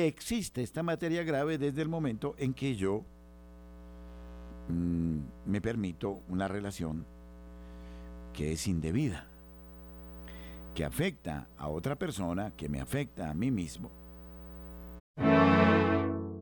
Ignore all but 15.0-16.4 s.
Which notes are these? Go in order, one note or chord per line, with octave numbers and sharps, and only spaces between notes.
F#2 E3 A3